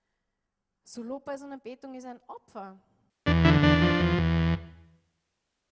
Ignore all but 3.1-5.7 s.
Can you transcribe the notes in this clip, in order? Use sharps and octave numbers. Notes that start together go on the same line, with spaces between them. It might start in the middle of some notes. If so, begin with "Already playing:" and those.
E2 D4
D3 E4
E2 D4
F3
E2
E2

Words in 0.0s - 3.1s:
So Lobpreis und Anbetung ist ein Opfer.